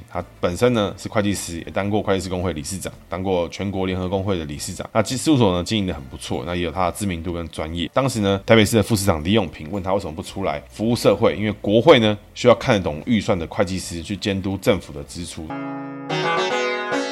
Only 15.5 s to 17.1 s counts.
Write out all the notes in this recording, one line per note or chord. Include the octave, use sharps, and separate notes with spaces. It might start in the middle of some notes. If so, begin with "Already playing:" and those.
Already playing: C#3 E3
D#3 F#3
E3 G#3
F#3 A3
G#3 B3
A3 C#4